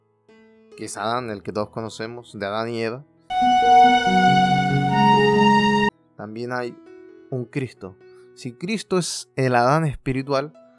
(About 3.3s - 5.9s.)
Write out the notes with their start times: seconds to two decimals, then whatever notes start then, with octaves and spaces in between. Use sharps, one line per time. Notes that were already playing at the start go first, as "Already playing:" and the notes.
Already playing: F#5
3.42 B3
3.62 A#4
3.84 B3
4.06 F#3
4.27 C#3
4.50 C#3
4.71 C#3
4.93 G#3 A#5
5.14 G#4
5.36 G#3 A#5
5.57 G#3